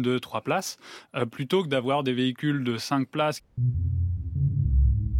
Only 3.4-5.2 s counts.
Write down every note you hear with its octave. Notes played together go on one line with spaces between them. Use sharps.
B2
F2
F2
C#3
G#2
C2
G#2
B1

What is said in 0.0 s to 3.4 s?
2, 3 places, euh, plutôt que d'avoir des véhicules de 5 places